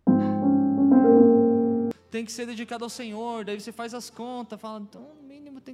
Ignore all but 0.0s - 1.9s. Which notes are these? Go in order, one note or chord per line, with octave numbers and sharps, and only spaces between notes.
G#2 F3 C4
C#4
C#4
C4
A#3
C4